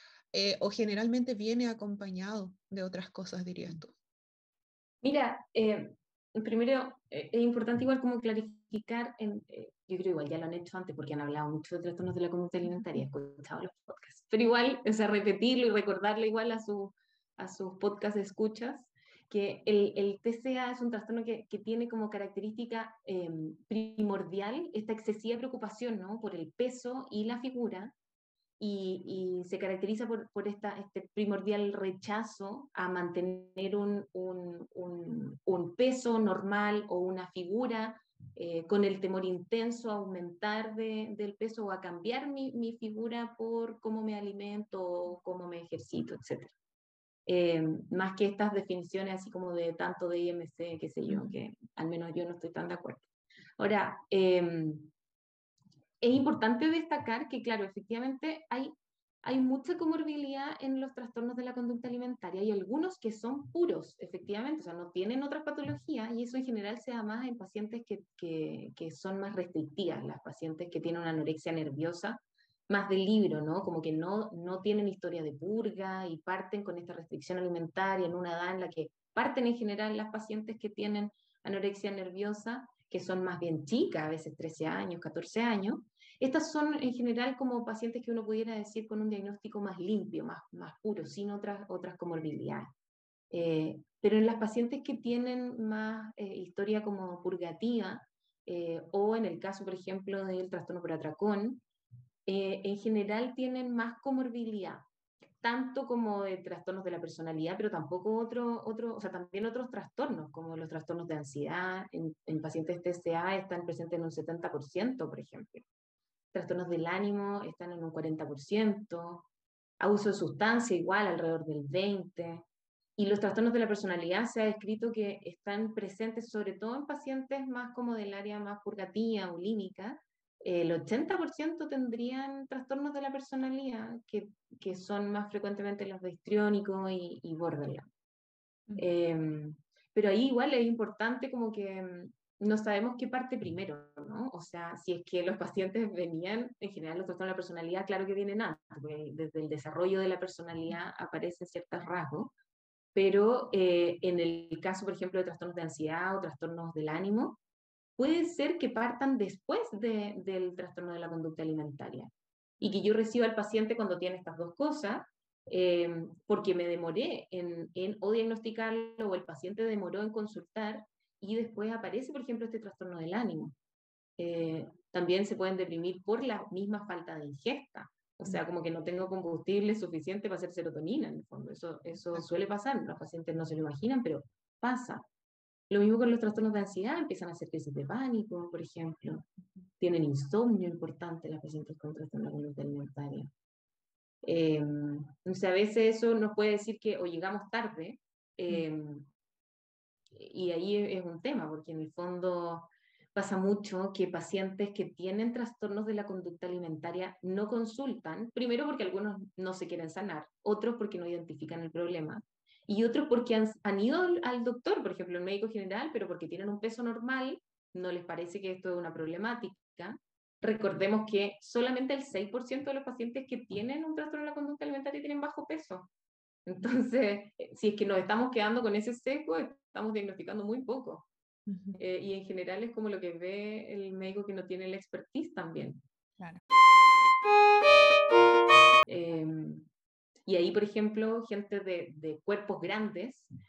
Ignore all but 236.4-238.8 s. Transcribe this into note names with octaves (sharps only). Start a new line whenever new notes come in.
C6
G#4
D5 D#5
F4 A#4
D#5 C#6